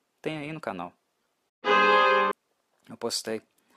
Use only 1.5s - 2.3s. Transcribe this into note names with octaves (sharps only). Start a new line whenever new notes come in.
G3 D4 G#4 C5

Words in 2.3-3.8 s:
Eu postei.